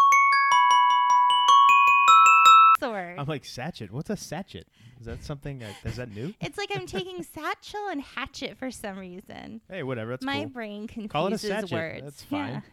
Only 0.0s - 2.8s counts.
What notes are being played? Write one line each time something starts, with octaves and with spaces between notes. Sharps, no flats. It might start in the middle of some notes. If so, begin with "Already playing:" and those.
Already playing: C#6
C#7
G#6
B5
B5
B5
B5
F#7
C#6
D#7
D#7
E6
E7
E6